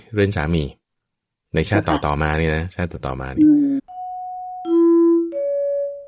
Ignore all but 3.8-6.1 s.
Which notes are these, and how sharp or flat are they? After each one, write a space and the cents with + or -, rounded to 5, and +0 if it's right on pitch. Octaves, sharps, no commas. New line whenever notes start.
F#5 -15
E4 +35
C#5 +35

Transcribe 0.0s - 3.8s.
เรือนสามีในชาติต่อต่อๆมาเนี่ยนะชาติต่อต่อๆมาเนี่ยอืม